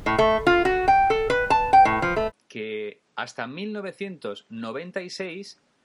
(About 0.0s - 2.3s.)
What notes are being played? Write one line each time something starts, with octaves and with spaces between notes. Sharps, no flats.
A2
A3
F4
F#4
G5
A4
B4
A5
G5
A2
F3
A3